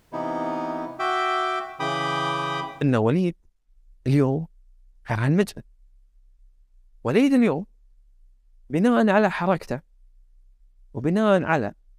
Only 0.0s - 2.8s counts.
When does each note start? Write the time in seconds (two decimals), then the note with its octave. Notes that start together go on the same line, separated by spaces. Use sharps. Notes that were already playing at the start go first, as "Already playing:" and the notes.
0.12 C3 E3 B3 D#4 E4
0.99 F#4 E5 G5 D6
1.80 C#3 E3 G5 B5 D6 D#6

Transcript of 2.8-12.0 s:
أن وليد اليوم عن مجهد وليد اليوم بناء على حركته وبناء على